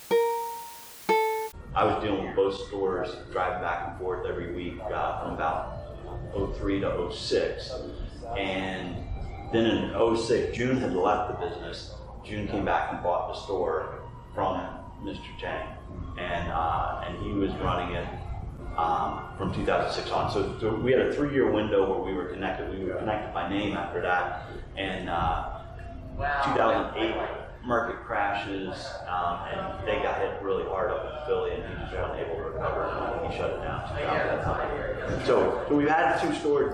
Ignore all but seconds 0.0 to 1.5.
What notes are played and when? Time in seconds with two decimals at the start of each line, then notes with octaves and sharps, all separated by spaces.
0.11 A#4
1.09 A4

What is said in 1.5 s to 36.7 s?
I was dealing with both stores, driving back and forth every week uh, from about 03 to 06. And then in 06, June had left the business. June came back and bought the store from Mr. Chang. And, uh, and he was running it um, from 2006 on. So, so, we had a three-year window where we were connected. We were connected by name after that. And uh, 2008 market crashes, um, and they got hit really hard up in Philly, and he just wasn't able to recover, and he shut it down. So, so we've had two stores.